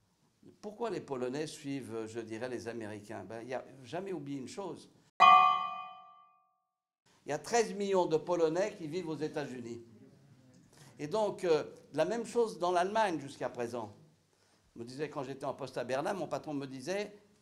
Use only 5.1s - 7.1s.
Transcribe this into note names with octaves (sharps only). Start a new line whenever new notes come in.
F5 F#5 A5 C#6 D6